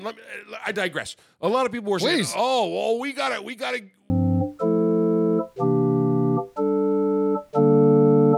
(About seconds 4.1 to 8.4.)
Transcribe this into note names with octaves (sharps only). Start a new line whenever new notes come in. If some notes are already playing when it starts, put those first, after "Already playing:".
Already playing: G2 F3 C4
F3 A3 E4 A4
C3 E3 A#3 D4 G4
G3 D4 A4
D3 G3 A#3 D4 A4